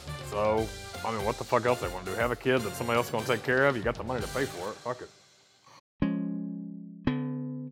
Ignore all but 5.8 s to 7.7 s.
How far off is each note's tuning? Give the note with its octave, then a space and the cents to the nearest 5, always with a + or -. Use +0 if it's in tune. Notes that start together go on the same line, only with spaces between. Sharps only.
F3 +0 G#3 +0 C#4 +0
D3 -25 B3 +40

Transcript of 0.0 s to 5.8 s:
So, I mean, what the fuck else they want to do? Have a kid that somebody else is going to take care of? You got the money to pay for it. Fuck it.